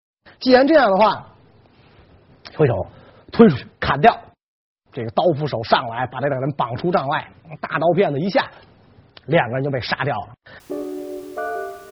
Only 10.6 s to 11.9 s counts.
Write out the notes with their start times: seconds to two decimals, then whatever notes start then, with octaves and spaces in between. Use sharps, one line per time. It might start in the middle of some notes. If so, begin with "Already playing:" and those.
10.70 D4 F#4 G#4 D5
11.36 A4 D#5 F5 D6 F#6
11.55 G4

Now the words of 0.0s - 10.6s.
既然这样的话，挥手推出去砍掉。这个刀斧手上来，把这两人绑出帐外，大刀片子一下，两个人就被杀掉了。